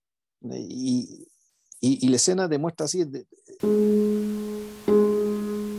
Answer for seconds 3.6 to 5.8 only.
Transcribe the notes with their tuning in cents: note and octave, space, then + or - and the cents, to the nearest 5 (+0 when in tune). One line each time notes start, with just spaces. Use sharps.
G#3 +20
G#3 +5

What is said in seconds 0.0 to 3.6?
Y, y, y la escena demuestra así, de,